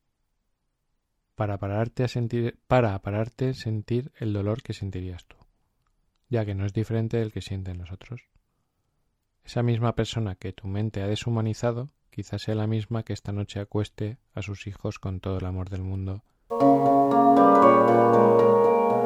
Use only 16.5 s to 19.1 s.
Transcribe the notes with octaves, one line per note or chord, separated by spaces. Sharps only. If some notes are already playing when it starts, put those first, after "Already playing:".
Already playing: A#3 C#5
C#3
C#3
A#3
G3 B4
B4
A#2 C#5
A#2 B4
G#3 A#4
G#3 A#4
A#3 A#4
B2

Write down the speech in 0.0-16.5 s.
Para pararte a sentir, para pararte sentir el dolor que sentirías tú, ya que no es diferente del que sienten los otros. Esa misma persona que tu mente ha deshumanizado, quizás sea la misma que esta noche acueste a sus hijos con todo el amor del mundo